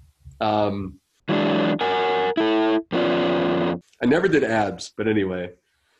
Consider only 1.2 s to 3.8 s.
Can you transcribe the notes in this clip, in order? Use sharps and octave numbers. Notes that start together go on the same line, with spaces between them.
E3 F#3 G#3 D4
A#4 F#5 G#5
E4 A4
F2 B3 C#4 F4 D5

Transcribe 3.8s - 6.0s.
i never did abs but anyway